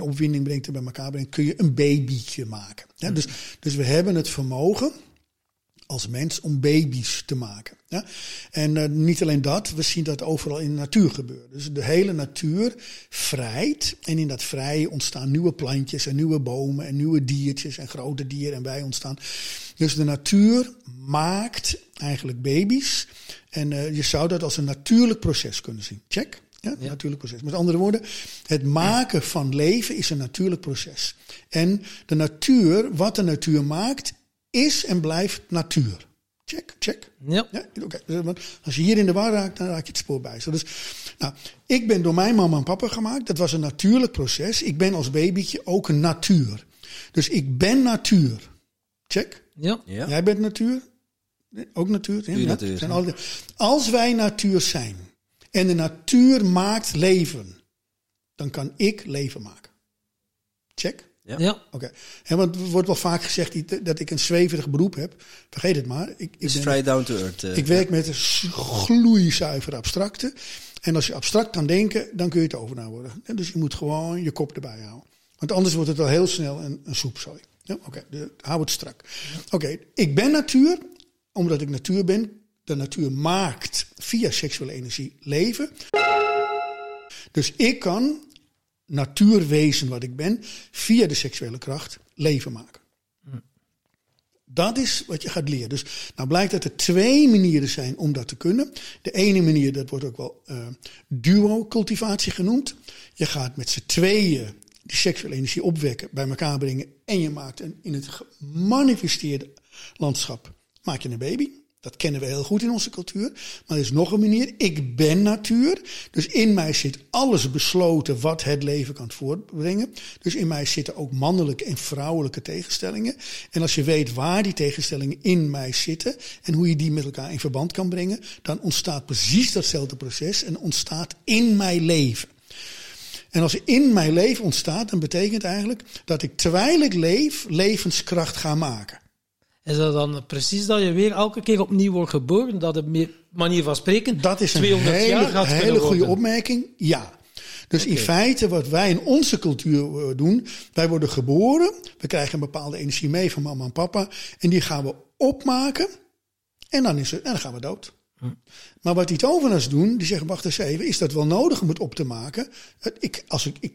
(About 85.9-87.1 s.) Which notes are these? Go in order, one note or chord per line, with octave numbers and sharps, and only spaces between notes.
G#4 F5 E6